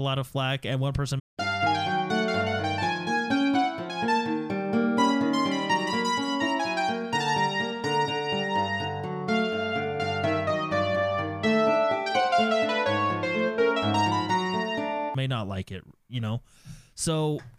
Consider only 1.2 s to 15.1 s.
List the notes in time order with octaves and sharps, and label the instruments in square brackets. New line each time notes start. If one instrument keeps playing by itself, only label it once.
[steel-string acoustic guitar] G2 [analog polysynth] F5
[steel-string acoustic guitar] D#3 [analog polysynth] G#5
[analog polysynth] G5
[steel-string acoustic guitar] F#3
[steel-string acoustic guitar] A3 [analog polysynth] F#5
[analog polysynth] F5
[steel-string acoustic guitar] G2
[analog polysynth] F#5
[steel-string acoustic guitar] D#3
[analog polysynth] G5
A5
[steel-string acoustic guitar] F3 [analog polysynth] G#5
[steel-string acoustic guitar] A#3 [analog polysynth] G#5
[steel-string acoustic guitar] C#4 [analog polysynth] G5
[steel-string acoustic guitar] E4 [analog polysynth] F#5
[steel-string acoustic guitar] F3
[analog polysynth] G#5
[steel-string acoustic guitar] A#3
[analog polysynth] A5
[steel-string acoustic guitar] D#3
G3
A#3
[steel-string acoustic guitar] C#4 [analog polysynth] B5
[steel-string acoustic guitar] D#3
[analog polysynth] C6
[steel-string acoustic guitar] G3
[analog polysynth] B5
[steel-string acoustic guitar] F#3 [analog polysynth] A#5
[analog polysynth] B5
[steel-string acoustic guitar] A#3
[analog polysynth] B5
[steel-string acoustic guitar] C#4 [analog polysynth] B5
[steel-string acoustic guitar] E4 [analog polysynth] A#5
[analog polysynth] G#5
[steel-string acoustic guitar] F#3
[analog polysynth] G5
[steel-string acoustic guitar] A#3
[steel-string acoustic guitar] D3 [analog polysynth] A#5
[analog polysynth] A5
A#5
[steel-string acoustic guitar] G3
A#3
[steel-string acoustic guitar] D3 [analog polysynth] A#5
[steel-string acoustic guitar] D3
G3
G2
D3
F#3
[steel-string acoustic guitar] A3 [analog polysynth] F5
[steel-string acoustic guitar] G2
D3
[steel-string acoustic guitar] G2 [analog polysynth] F5
[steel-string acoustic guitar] D#3 [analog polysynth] E5
[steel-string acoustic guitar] F#3 [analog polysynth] D#5
[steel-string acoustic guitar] G2 [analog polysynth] D5
[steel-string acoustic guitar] G2
D#3
[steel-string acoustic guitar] A3 [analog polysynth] E5
[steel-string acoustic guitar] D4
G4
[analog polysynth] G5
[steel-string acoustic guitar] C5 [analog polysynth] F#5
[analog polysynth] F5
[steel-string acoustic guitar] A3
[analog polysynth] E5
[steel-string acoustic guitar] D4
[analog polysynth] B4
[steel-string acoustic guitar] G#2 [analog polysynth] C#5
[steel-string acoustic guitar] F3
[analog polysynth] C5
[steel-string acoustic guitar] A3
[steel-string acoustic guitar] C#4 [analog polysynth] A#4
[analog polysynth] E5
[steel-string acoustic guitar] G#2
[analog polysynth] A#5
[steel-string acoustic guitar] F3
[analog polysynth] B5
[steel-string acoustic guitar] F#3 [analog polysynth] A#5
[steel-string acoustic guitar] A3
D4